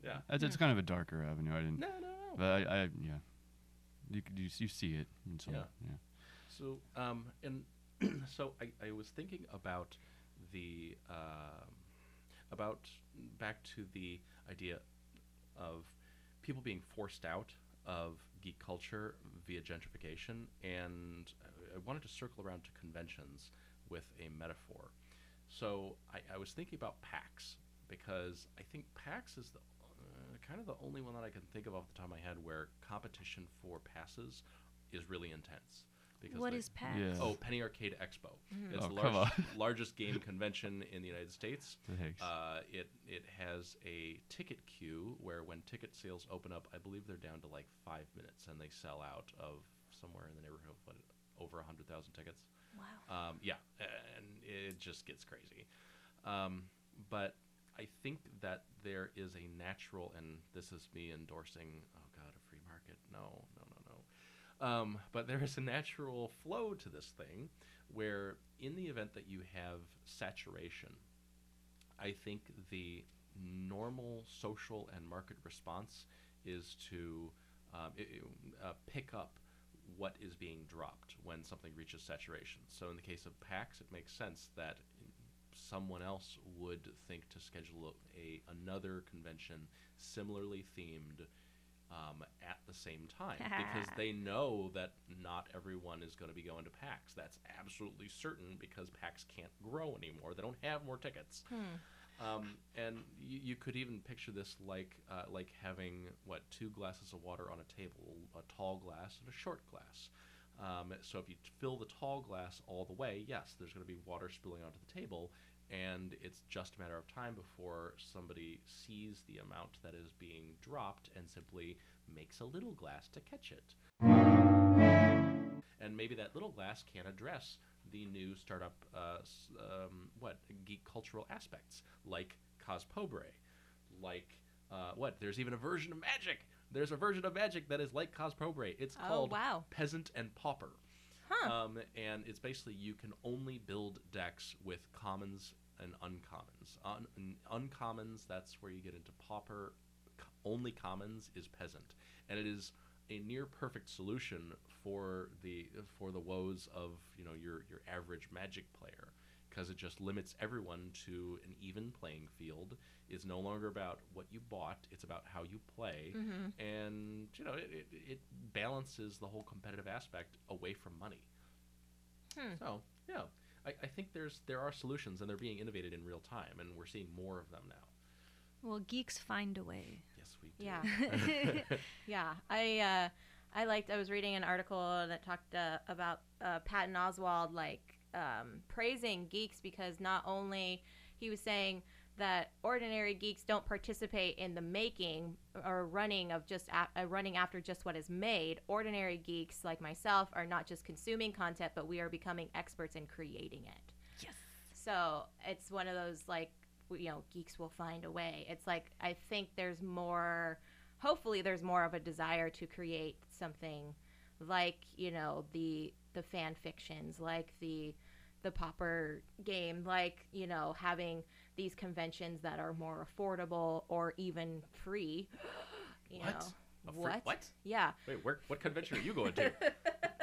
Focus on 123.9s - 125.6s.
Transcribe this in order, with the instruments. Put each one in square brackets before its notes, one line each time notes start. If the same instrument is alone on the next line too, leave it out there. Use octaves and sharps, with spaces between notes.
[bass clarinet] G2 [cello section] A#2 F#3 A#3 D#4
[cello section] D3 F3 A3 C#4 E4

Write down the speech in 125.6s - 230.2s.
And maybe that little glass can address the new startup, uh, um, what geek cultural aspects like Cospobre, like uh, what? There's even a version of Magic. There's a version of Magic that is like Cospobre. It's Oh, called wow. Peasant and Pauper. Huh. Um, and it's basically you can only build decks with commons and uncommons. Un- un- uncommons, that's where you get into pauper. Only commons is peasant, and it is a near perfect solution for the for the woes of you know your your average Magic player because it just limits everyone to an even playing field. It's no longer about what you bought; it's about how you play, mm-hmm. and you know it, it, it balances the whole competitive aspect away from money. Hmm. So yeah, I, I think there's there are solutions and they're being innovated in real time, and we're seeing more of them now. Well, geeks find a way. Yes, we do. Yeah. yeah. I uh, I liked. I was reading an article that talked uh, about uh, Patton Oswalt like um, praising geeks because not only he was saying that ordinary geeks don't participate in the making or running of just a- uh, running after just what is made. Ordinary geeks like myself are not just consuming content, but we are becoming experts in creating it. Yes. So it's one of those like you know geeks will find a way. It's like I think there's more. Hopefully, there's more of a desire to create something like you know the the fan fictions, like the the pauper game, like you know having these conventions that are more affordable or even free. You What? know free- what? what? Yeah Wait, where, what convention are you going to?